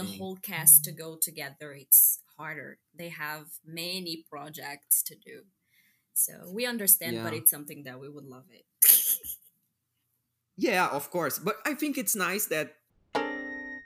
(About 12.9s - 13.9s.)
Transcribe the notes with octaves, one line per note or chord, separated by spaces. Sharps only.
G#3 C4 D4 A4 A#4 C#5 A#6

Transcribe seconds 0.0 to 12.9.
whole cast to go together it's harder they have many projects to do so we understand but it's something that we would love it Yeah, of course. But I think it's nice that